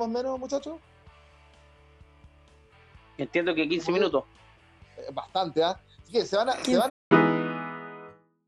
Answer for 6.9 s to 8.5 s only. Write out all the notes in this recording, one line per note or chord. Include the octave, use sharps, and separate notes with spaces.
E3 G#3 B3 D#4